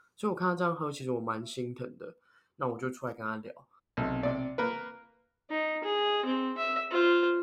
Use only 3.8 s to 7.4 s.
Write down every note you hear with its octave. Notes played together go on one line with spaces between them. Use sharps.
B1 C3
C3 D5
A#3 A#4 B4
D#4
G#4
C4
E5
F4 C5